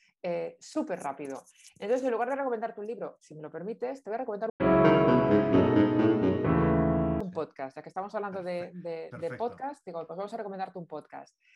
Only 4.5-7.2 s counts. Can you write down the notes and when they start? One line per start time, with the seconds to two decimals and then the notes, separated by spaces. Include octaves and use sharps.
4.60 C#2 C#3 F#3 C#4 E4
4.84 D#3
5.07 B2
5.30 G#2
5.52 F#2 B2 G#3 D#4 A4 D#5
5.75 G#2
5.98 A2
6.22 F#2
6.44 D#2 C#3 E3 A3